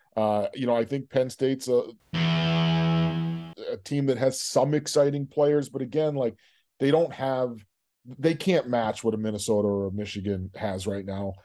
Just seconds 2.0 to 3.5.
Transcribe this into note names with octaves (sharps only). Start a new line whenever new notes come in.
E2